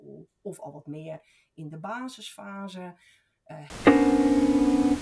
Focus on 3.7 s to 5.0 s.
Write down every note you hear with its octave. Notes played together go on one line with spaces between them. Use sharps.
B3 C#4 D4 A#4 C5